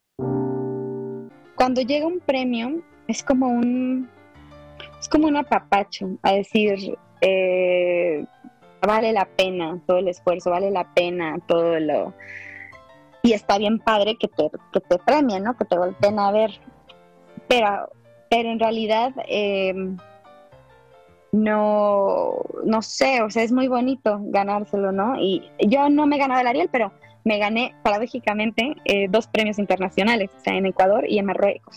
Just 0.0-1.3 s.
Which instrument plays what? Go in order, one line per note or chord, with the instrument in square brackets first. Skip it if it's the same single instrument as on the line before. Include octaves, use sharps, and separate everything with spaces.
[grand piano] C3 A#3 D4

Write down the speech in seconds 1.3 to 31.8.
cuando llega un premio, es como un, es como un apapacho, a decir, eh, vale la pena todo el esfuerzo, vale la pena todo lo y está bien padre que te, que te premien, ¿no? Que te volteen a ver. Pero, pero en realidad eh, no, no sé, o sea, es muy bonito ganárselo, ¿no? Y yo no me he ganado el Ariel, pero me gané paradójicamente eh, dos premios internacionales, o sea, en Ecuador y en Marruecos.